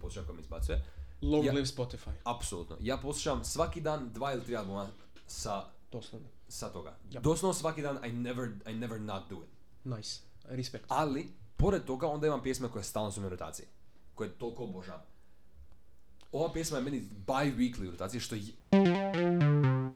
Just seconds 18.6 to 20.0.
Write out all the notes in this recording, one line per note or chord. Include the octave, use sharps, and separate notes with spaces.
G3
F3
G3
E3
F3
D3
C3